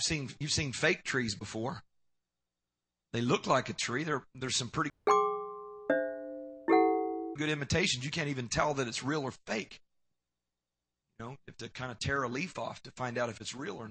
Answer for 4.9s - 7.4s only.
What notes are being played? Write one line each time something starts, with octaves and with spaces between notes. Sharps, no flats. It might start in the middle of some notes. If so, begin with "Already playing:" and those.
G#4 G5 C6 D6
D4 C5 E5
E4 G4 A4 F#5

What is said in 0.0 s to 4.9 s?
seen, you've seen fake trees before. They look like a tree. There, there's some pretty